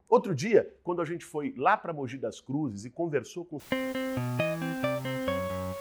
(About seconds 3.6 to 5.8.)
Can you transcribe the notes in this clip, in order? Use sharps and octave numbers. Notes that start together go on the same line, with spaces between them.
C4
C4
B2
E3 D#5
C4
C3 D5
C4
F#2 C#5
F#2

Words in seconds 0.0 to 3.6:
Outro dia, quando a gente foi lá para Mogi das Cruzes e conversou com o